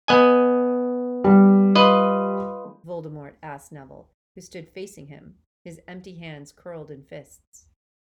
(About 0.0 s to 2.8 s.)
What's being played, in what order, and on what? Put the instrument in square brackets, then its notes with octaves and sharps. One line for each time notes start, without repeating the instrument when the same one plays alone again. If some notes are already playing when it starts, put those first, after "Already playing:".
[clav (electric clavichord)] B3 D#5 G#5
[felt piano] G3
[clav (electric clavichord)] F4 B4 D#5